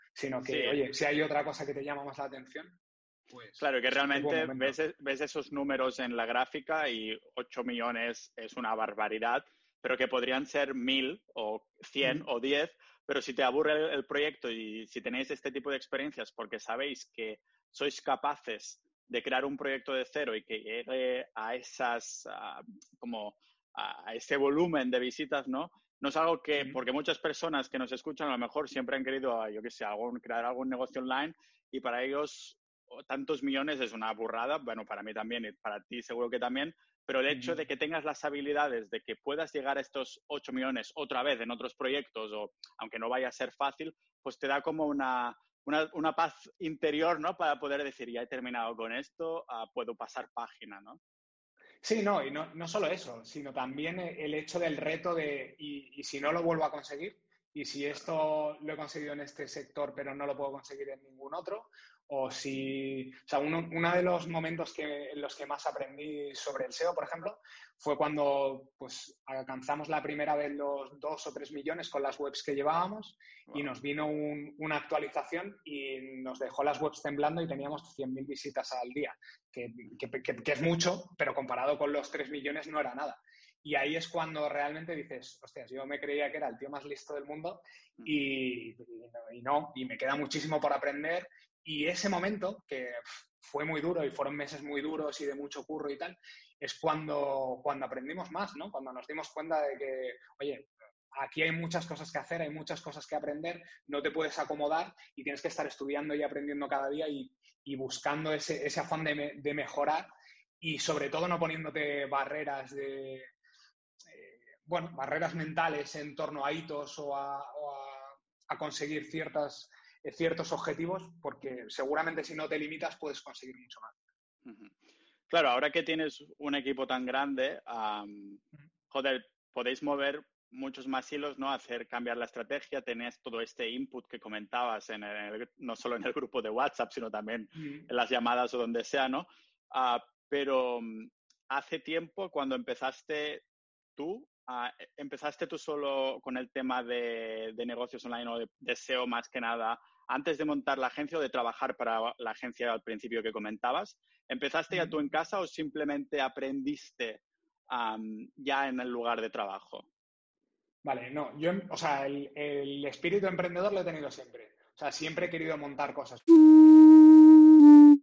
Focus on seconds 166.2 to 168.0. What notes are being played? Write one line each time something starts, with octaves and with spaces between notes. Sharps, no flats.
E4
D#4
D4